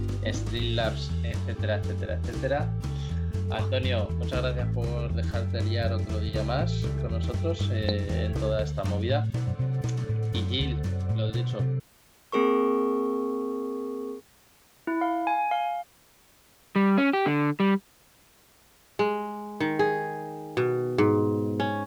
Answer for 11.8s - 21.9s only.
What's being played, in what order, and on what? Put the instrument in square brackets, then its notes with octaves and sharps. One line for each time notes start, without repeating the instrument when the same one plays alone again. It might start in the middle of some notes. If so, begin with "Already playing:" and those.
[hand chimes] A#3 C4 G#4 A#4 C#6
[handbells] E4
F5
G#5
F5
[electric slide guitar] G3
C#4
G4
D3
G3
[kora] G#3
D#3
G#4
B2
G#2
C#4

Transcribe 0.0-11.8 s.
Streamlabs, etcétera, etcétera, etcétera. Antonio, muchas gracias por dejarte liar otro día más con nosotros eh, en toda esta movida. Y Gil, lo he dicho,